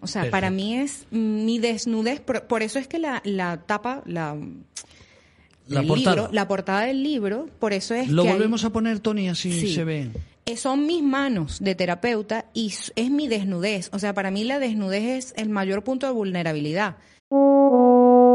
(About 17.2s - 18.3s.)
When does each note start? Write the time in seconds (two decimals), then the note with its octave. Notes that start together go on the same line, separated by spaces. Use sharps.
17.32 C#4
17.70 B3